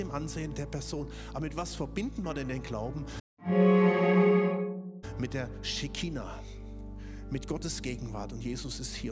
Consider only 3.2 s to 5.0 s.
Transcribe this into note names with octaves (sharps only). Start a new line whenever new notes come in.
F3 F#3 A3 G#4 C#5